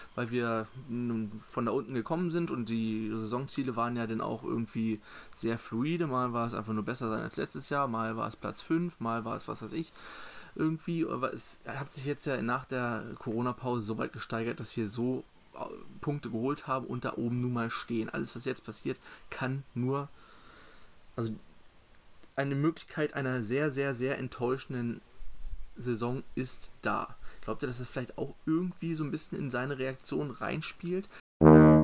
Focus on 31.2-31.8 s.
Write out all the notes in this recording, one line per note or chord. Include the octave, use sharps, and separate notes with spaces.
D#2